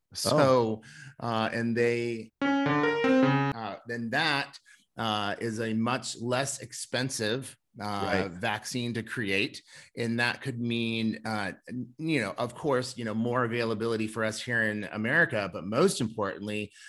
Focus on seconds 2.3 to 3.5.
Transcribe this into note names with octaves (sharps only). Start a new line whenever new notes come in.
C#4
D3
A#4
C4
C#3